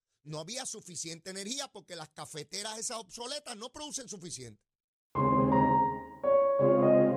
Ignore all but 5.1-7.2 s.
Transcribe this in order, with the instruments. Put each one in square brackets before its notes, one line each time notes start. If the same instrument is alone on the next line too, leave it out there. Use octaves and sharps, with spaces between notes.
[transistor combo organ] D#2 C#3 G#3 C4 [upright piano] C6
[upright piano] A#5
C#5
[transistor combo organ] C#3 G#3 C4 F4 [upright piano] C#5
[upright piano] D#5